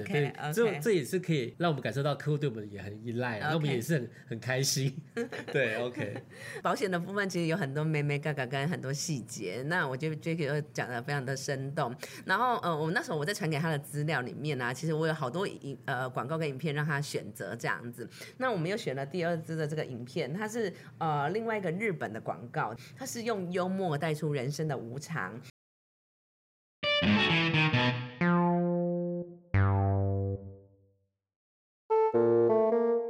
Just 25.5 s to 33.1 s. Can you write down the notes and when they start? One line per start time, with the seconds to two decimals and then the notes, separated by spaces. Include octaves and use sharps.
26.84 D5
27.03 F2 G#2
27.16 F#4 A4
27.30 E3
27.54 D#3
27.73 B2 B3
28.21 F3
29.54 G2
31.90 A4
32.14 A#2
32.49 A3
32.72 A#3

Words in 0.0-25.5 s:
对 OK 这这也是可以让我们感受到客户对我们也很依赖啊，那我们也是很很开心。对，OK，保险的部分其实有很多妹妹嘎嘎跟很多细节，那我觉得 Jacky 都讲的非常的生动。然后呃，我那时候我在传给他的资料里面呢、其实我有好多影呃广告跟影片让他选择这样子。那我们又选了第二支的这个影片，它是呃另外一个日本的广告，它是用幽默带出人生的无常。